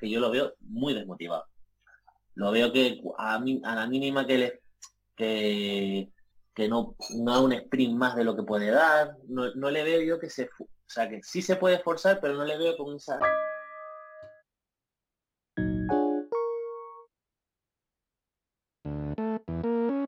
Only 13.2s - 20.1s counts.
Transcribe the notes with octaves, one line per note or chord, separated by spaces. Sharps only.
D#5 D6 G#6 B6
G#1 C#2 A#2 F#3 D#4 G#6
D4 F4 G#4 C#5 F#5 G#5
A#4 C#6
D2
A3
E2
A#3
C#4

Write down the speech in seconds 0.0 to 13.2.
que yo lo veo muy desmotivado. Lo veo que a, mí, a la mínima que le que, que no, no da un sprint más de lo que puede dar, no, le veo yo que se, o sea, que sí se puede esforzar, pero no le veo con esa